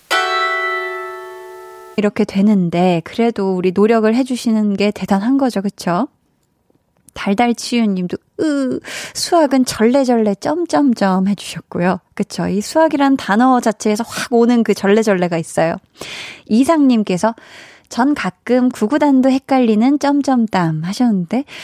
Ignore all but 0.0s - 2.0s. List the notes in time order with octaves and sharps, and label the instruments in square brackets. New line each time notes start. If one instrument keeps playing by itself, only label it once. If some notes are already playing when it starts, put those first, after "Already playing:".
[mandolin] F#4 G4 A4 E5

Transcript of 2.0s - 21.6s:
이렇게 되는데, 그래도 우리 노력을 해주시는 게 대단한 거죠. 그쵸? 달달치유님도 으 수학은 절레절레 점점점 해주셨고요. 그쵸? 이 수학이란 단어 자체에서 확 오는 그 절레절레가 있어요. 이상님께서 전 가끔 구구단도 헷갈리는 점점땀 하셨는데